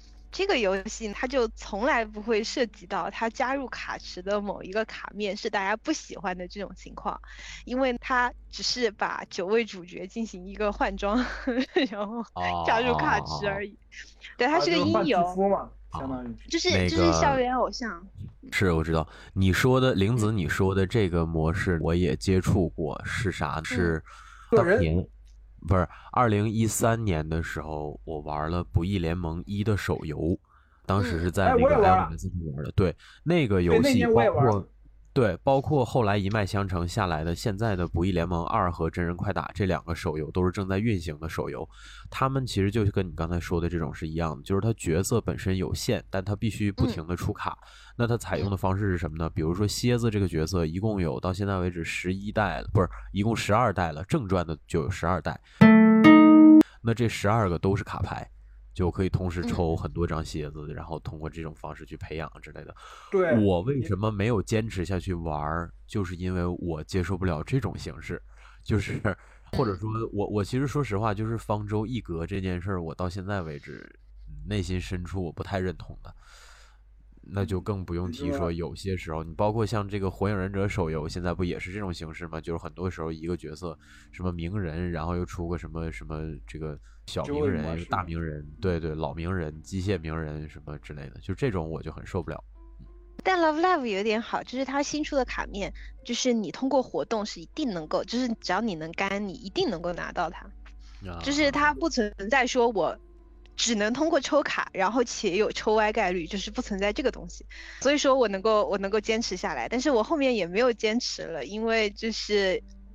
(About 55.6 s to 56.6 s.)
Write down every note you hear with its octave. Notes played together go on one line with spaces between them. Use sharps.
A3
D#4